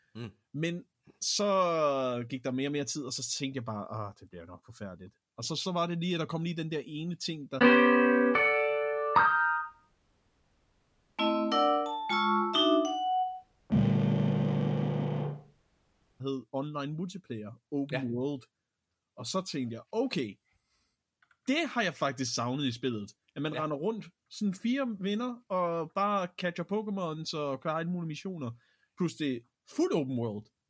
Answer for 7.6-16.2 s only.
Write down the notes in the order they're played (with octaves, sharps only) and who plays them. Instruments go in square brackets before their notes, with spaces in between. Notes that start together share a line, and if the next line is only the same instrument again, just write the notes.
[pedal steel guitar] B3 C#4 G4 C5
A4 D5 F#5
A#5 D#6 F6 G6
[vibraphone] A3 C4 E4 D#5
D4 A#4 D5 F#5 E6
A5
G#3 F4 A5 C#6 E6
D4 D#4 F#4 E5
F#5
[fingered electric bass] A#2 D3 G3 A3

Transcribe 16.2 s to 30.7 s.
hed online multiplayer, open ja. world. Og så tænkte jeg, okay, det har jeg faktisk savnet i spillet. At man Ja. render rundt, sådan fire venner, og bare catcher Pokémons og klarer alle mulige missioner. Plus det er fuld open world.